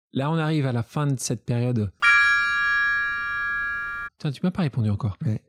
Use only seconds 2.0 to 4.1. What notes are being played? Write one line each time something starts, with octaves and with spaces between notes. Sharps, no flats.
D6 F6 G#6 A#6 D7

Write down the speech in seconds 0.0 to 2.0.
Là, on arrive à la fin de cette période.